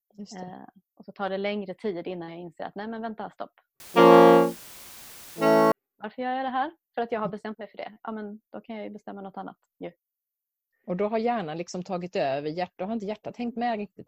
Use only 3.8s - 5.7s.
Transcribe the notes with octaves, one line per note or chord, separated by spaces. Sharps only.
F3 A#3 C#4
E3 A3 C#4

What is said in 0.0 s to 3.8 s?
eh, och så tar det längre tid innan jag inser att nej men vänta stopp.